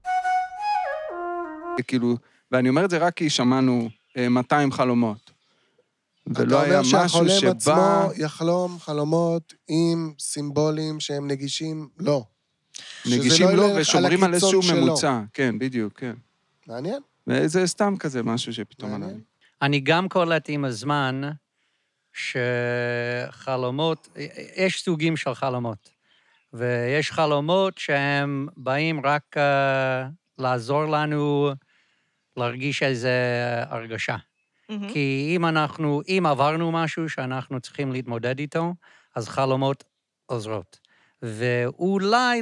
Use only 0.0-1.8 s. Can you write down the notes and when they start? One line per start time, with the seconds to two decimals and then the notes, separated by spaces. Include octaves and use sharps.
0.05 F#5
0.23 F#5
0.57 G#5
0.75 F#5
0.85 C#5
0.92 D#5
1.10 F4
1.44 D#4
1.62 F4